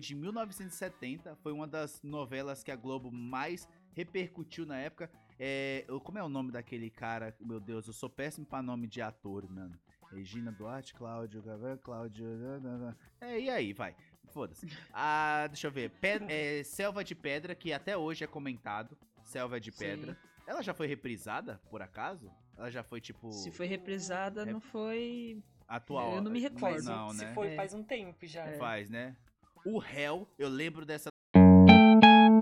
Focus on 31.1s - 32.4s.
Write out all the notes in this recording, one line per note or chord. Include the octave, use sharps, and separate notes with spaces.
F#2
A3 G5
A3 G#5